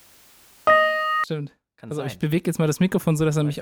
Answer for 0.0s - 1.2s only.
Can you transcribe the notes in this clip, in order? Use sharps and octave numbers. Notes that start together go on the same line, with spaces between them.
D#5 D#6 A#6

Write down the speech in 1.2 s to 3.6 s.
stimmt. Kann Also sein. ich bewege jetzt mal das Mikrofon so, dass er Ich mich